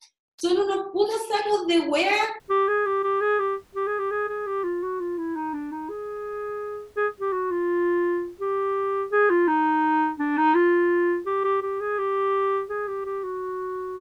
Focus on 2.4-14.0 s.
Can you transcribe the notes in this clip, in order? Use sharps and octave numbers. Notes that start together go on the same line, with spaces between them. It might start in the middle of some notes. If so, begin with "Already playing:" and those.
G4
G#4
G4
G4
G#4
G4
G4
G#4
G4
G#4
G#4
G4
F4
F#4
F4
E4
D#4
D4
D#4
G#4
G#4
G4
F#4
F4
G4
G#4
F4
D#4
D4
D#4
F4
G4
G4
G4
G#4
G4
G#4
G4
G4
F#4